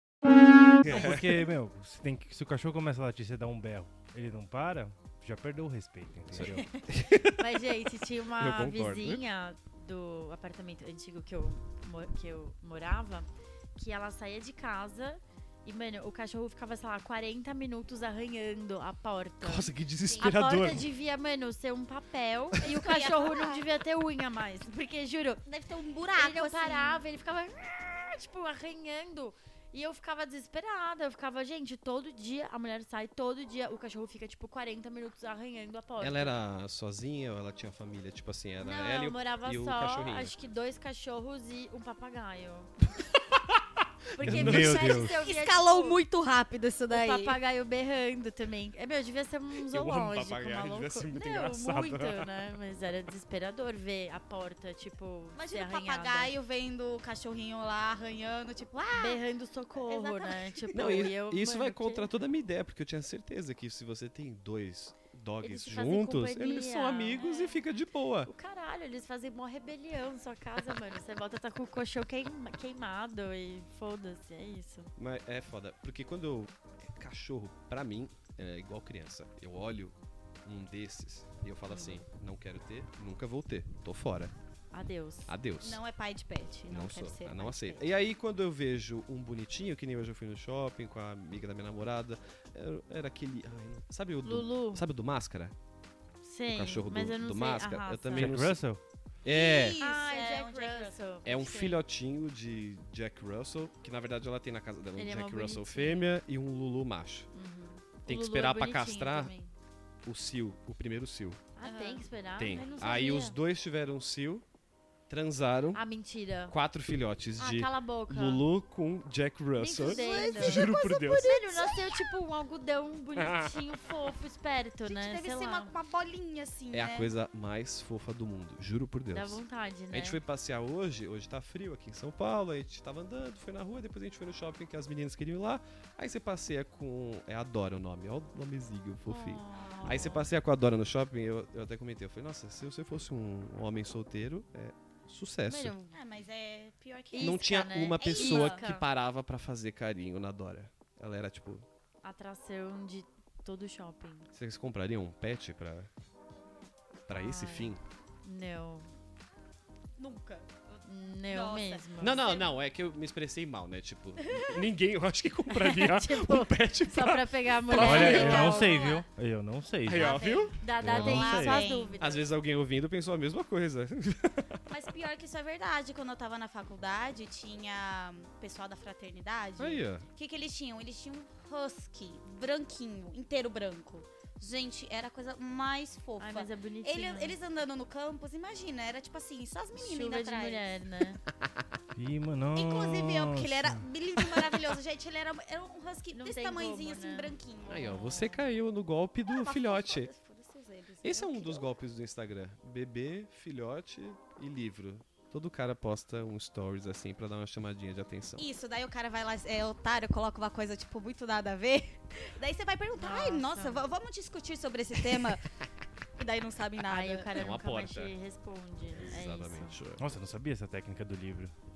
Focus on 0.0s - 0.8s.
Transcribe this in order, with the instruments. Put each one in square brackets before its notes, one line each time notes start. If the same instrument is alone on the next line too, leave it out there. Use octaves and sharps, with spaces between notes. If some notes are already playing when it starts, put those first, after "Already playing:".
[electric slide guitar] C4 A#4 [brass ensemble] C#4